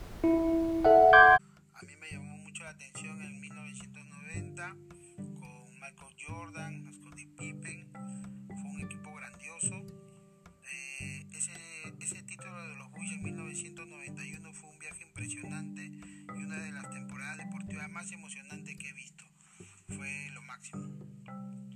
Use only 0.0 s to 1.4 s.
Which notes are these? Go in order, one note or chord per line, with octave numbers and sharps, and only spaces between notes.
E4
A4 E5 F#5
F#5 C6 D6 G6 G#6